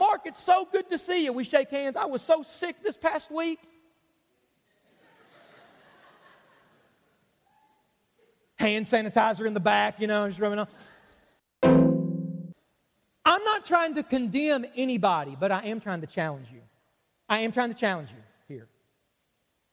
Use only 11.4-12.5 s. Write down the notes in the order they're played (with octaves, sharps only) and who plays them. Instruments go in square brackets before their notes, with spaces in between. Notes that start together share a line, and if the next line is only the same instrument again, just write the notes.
[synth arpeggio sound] E3 F#3 A3 C4 E4 C5